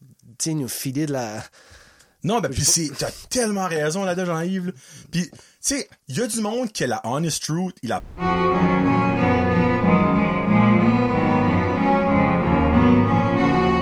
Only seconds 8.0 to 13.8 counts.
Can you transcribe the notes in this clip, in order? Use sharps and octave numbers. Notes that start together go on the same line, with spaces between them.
F2 F3 F#4
F2 D#3 F#3 C#4
A#2 F#3 C#4
F#2 F3 B3
A#2 F3 B3
F#2 D#3 F#3 G#3
F#2 F3 G#3
A#2 F3 G#3
A#2 F3 B3
G#2 D#3 F#3
F#2 F3
G#2 F#3 C#4
F2 C#3 F3 G#3
D#2 C#3 F3 A#3
G#2 D#3 F#3 B3
A#2 F3 C#4
D#2 C#3 F3 F#4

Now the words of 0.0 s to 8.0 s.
sais, nous filer de la... Non, ben, pis c'est, t'as tellement raison là-dedans, Jean-Yves, là. Pis, tu sais, il y a du monde qui a la honest truth, il la